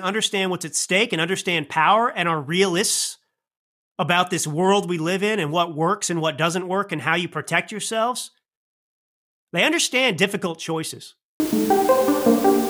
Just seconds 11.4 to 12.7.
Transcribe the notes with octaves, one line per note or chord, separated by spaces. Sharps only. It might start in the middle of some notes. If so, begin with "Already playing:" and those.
Already playing: D#4
A3
G4
C5
D4
A#3
G4